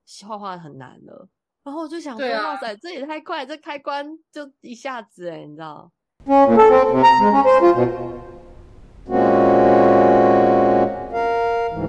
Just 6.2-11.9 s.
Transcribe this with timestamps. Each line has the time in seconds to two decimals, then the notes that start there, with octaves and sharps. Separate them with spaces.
6.29 C#4
6.45 A#2
6.58 A4
6.69 C4
6.91 C3
7.04 A#5
7.19 G#3
7.32 C#4
7.46 C5
7.62 F4
7.75 B2
9.09 A#2 G#3 A#3 C4 C#4 F#4
11.13 A#4 F5
11.70 D2 G#2 E3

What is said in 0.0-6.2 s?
画画很难了。然后我就想说：“啊、哇塞，这也太快，这开关就一下子诶，你知道？”